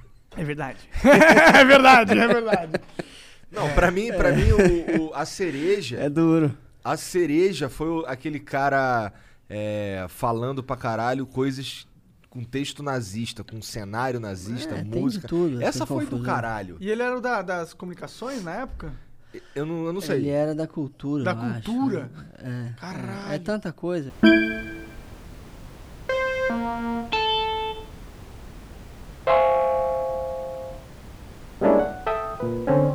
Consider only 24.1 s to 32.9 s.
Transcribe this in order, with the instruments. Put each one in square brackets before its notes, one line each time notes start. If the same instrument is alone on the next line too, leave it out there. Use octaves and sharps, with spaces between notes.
[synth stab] A3 E4 G6 G#6 D7
[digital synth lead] C5
A#3
[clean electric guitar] A4
[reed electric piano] C5 E5 F5 G#5 C6 C#6
G3 G#3 A#3 C#4 D4 E4
F#5
A4 E5 G5 D#6
A#2 B4
D3 C4 C#4